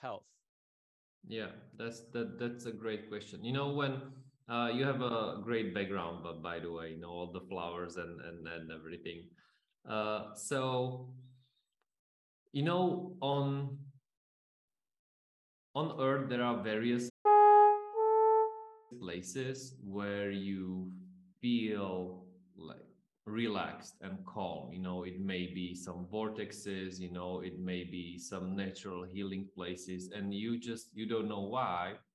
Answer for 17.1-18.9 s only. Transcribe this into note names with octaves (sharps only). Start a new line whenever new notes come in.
G#4
A4